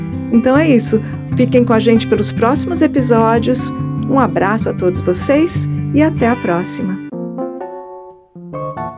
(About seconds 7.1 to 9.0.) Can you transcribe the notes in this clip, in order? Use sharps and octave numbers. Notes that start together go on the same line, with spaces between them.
F3 A#3 C4
C4 F4
F#4 C#5 A5
F3
C2 D3 C5 D#5 C#6
E2 A#2 E5 F#5 A5 C#6